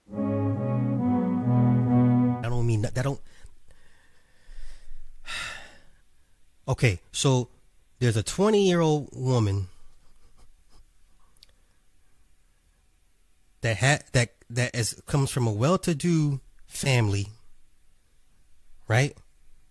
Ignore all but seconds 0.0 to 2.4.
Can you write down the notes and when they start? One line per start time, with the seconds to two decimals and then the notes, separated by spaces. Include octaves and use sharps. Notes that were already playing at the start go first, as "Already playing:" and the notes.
0.11 G#2 G#3 C#4
0.55 B2 G#3 C#4
0.99 G#2 F#3 B3
1.43 B2 G#3 B3
1.87 B2 B3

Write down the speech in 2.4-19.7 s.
I don't mean that. Don't. Okay, so there's a 20 year old woman that ha- that that is comes from a well-to-do family, right?